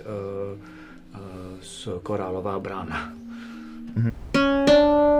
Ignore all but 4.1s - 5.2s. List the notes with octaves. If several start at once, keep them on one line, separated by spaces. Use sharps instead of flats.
C#4
D4